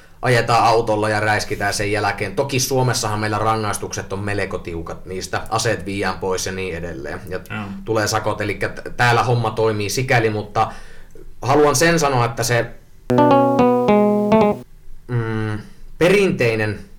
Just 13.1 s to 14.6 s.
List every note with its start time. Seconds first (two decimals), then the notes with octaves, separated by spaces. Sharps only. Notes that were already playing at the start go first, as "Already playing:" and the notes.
Already playing: B2
13.18 D4
13.31 C#4
13.59 B3
13.88 G#3
14.32 A3
14.41 G#3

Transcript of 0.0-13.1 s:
ajetaan autolla ja räiskitään sen jälkeen. Toki Suomessahan meillä rangaistukset on melko tiukat niistä, aseet viiään pois ja niin edelleen. Ja Joo. tulee sakot, eli täällä homma toimii sikäli, mutta haluan sen sanoa, että se